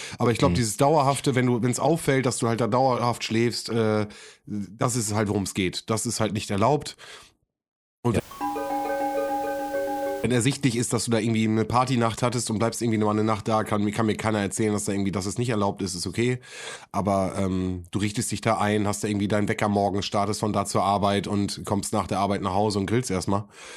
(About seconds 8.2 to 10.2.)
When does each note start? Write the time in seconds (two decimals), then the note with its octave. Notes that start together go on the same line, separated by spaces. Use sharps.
8.31 C#6
8.41 D4 B5
8.56 A4 C#5
8.70 D4 G5
8.85 A4 C#5 G5
9.00 D4 G5
9.15 A4 C#5
9.29 D4
9.43 A4 C#5
9.59 D4
9.74 G4 C#5
9.87 D4
10.02 G4 C#5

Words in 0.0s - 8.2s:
Aber ich glaube, dieses Dauerhafte, wenn du, wenn es auffällt, dass du halt da dauerhaft schläfst, äh, das ist halt, worum es geht. Das ist halt nicht erlaubt. Und Ja.